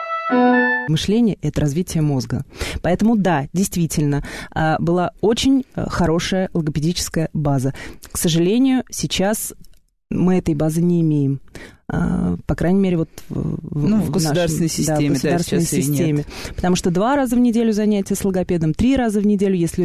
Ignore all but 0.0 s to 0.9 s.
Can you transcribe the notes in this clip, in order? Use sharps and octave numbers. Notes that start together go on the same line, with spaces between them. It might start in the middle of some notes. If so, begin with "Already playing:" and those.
Already playing: E5
B3 F#5
A5